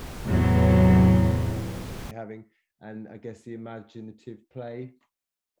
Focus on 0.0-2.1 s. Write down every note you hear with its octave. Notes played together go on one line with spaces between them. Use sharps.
E2 A2 C3 E3 F#3